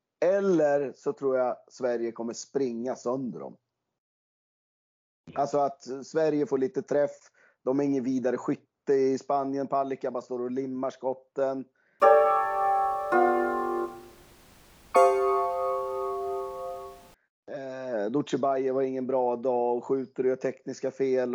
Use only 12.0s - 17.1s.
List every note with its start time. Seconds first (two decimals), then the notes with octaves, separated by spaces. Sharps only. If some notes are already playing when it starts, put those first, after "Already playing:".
12.01 G4 A4 C#5 D5
13.12 B3 F4
14.94 G4 C5 F5 A5 C#6 D#6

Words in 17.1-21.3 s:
Eh, Dutjebaje var ingen bra dag och skjuter och gör tekniska fel.